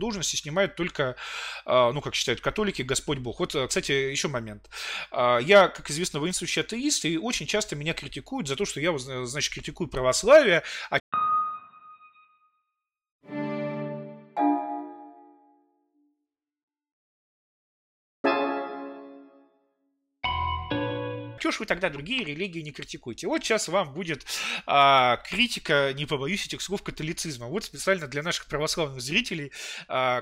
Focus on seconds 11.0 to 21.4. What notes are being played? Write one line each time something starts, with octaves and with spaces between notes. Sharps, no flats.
D#6
D3 G3 A3 D4
D4 F4 A4 D#5 F5 G#5
C#4 F4 G#4 E5 G#5 A5
E1 F#5 B5 C6
A#2 D4 B4 C#5